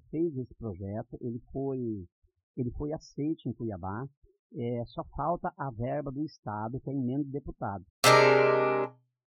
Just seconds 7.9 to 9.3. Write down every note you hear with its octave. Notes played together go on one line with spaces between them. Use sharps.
C3 G#3 D4 A#4